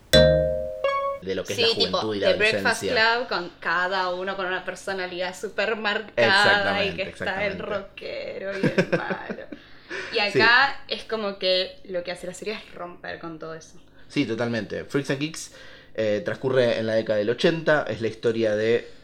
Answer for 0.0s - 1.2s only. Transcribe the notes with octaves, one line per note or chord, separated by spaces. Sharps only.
C#2 D#3 A#3 C5 D#5
C#5 C#6